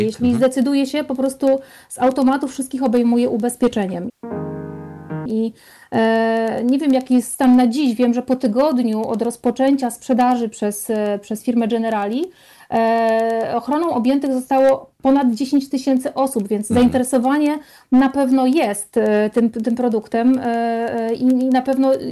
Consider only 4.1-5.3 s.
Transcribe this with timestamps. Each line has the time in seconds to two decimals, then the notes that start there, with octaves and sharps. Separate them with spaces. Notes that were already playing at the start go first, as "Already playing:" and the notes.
4.23 A#3
4.31 F2 D#3 G#3
5.10 D#3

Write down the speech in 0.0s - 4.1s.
Jeśli Mhm. zdecyduje się, po prostu z automatu wszystkich obejmuje ubezpieczeniem.